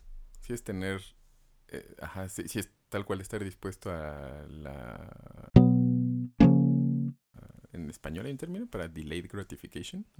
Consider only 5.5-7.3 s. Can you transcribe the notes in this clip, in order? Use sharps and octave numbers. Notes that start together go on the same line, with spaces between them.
B2 F#3 B3
C#3 F3 A#3 C#4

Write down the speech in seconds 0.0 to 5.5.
Sí es tener, eh, ajá, sí, sí, es tal cual estar dispuesto a la,